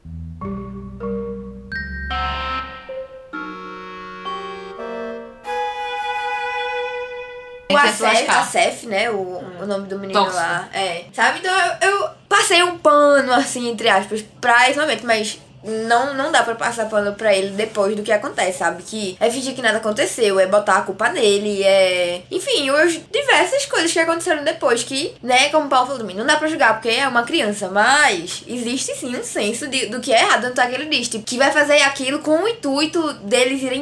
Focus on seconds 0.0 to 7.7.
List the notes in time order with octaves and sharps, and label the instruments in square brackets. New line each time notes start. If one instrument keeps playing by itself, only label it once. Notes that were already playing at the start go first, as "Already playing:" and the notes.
[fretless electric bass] E2
[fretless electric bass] B1 F#2 G#3 [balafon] G3 G4
[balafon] G3 A#4
[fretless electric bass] C#2 F#3 G#3 [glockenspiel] G6 A#6
[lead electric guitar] F#2 C4 [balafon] F#5
[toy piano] C5
[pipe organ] F#3 F#4 A#4 [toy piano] D#4 [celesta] E6 F6
[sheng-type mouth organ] G4 G6 [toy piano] G5 [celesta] C#6
[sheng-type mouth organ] A#3 D5 E5 [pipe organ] C5
[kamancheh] B4 [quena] G#5